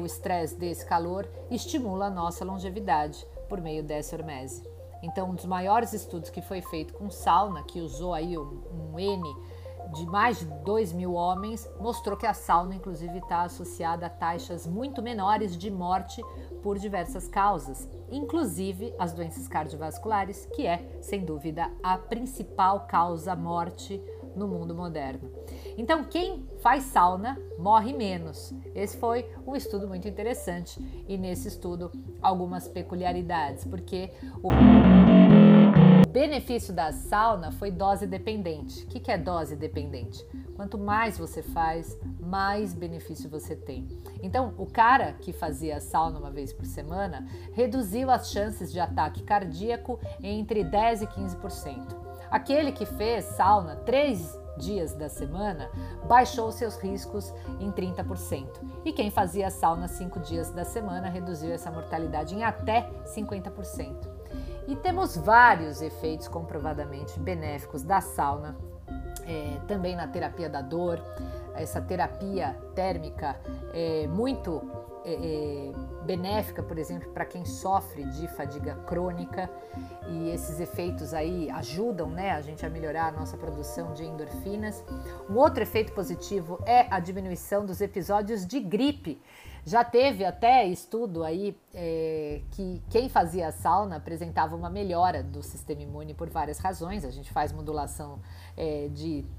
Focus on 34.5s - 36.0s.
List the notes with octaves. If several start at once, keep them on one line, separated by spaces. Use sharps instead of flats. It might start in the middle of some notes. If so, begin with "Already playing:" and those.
Already playing: C#2 B2
G#3 B3
F#3 A#3
F#3 A#3
E3 G#3
D#3 F#3